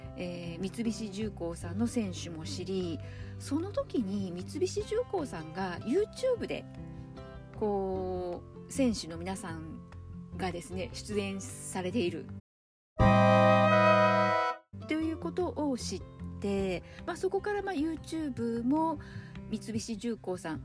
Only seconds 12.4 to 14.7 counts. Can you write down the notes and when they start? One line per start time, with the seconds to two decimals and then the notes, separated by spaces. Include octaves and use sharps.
13.00 A2 G3 C4 E4 C5 D#5 B5 D6
13.71 B4 E5 F#5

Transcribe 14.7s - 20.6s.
ということを知っ て、まあ、そこからまあ YouTube も 三菱重工さん。